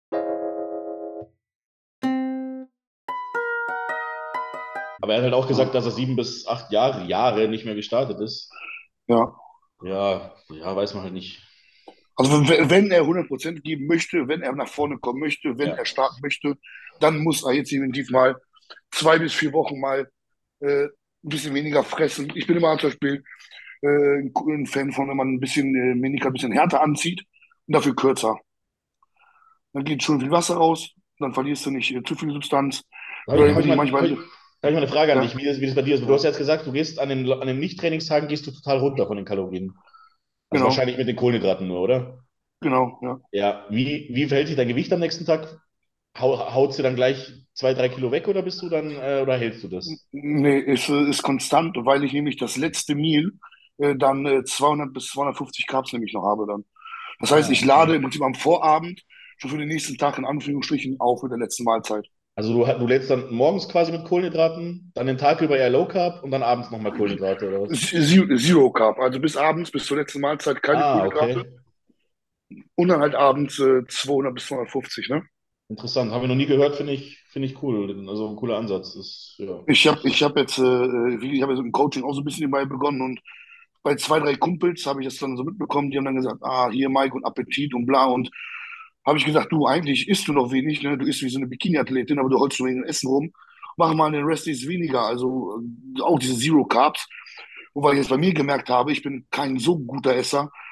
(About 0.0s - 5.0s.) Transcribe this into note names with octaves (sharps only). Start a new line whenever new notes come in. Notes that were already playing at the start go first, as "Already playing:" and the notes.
E4 G#4 C5 C#5 D#5 F5
C4
B5
A#4
F#5
D#5
B5
D#5
G5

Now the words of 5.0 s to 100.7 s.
aber er hat halt auch gesagt, dass er sieben bis acht Jahre, Jahre nicht mehr gestartet ist. ja. Ja, ja, weiß man halt nicht. Also wenn, wenn er 100% geben möchte, wenn er nach vorne kommen möchte, wenn Ja. er starten möchte, dann muss er jetzt definitiv mal zwei bis vier Wochen mal äh, ein bisschen weniger fressen. Ich bin immer zum Beispiel äh, ein Fan von, wenn man ein bisschen äh, Minika ein bisschen härter anzieht und dafür kürzer. Dann geht schon viel Wasser raus, dann verlierst du nicht äh, zu viel Substanz. Habe Oder ich, mal, manchmal, ich, hab ich mal eine Frage an ja, dich, wie das, wie das bei dir ist. Du hast jetzt gesagt, du gehst an den, an den Nicht-Trainingstagen gehst du total runter von den Kalorien. Also genau, wahrscheinlich mit den Kohlenhydraten nur, oder? genau, ja. Ja, wie, wie verhält sich dein Gewicht am nächsten Tag? Hau, haut du dann gleich zwei, drei Kilo weg oder bist du dann, äh, oder hältst du das? Nee, ist, äh, ist konstant, weil ich nämlich das letzte Meal äh, dann äh, 200 bis 250 Carbs nämlich noch habe dann. Das heißt, Ah, ich lade im Prinzip am Vorabend schon für den nächsten Tag in Anführungsstrichen auf mit der letzten Mahlzeit. Also du, du lädst dann morgens quasi mit Kohlenhydraten, dann den Tag über eher Low Carb und dann abends nochmal Kohlenhydrate oder was? Zero, Zero Carb, also bis abends, bis zur letzten Mahlzeit keine Ah, Kohlenhydrate okay. und dann halt abends äh, 200 bis 250, ne? Interessant. Habe ich noch nie gehört, finde ich, finde ich cool. Also ein cooler Ansatz. Das, ja. Ich habe ich hab jetzt, äh, habe jetzt im Coaching auch so ein bisschen dabei begonnen und bei zwei, drei Kumpels habe ich das dann so mitbekommen, die haben dann gesagt, ah, hier Mike und Appetit und bla und habe ich gesagt, du, eigentlich isst du noch wenig, ne? Du isst wie so eine Bikini-Athletin, aber du holst nur wegen Essen rum. Mach mal den Rest ist weniger, also äh, auch diese Zero Carbs. Wobei ich jetzt bei mir gemerkt habe, ich bin kein so guter Esser,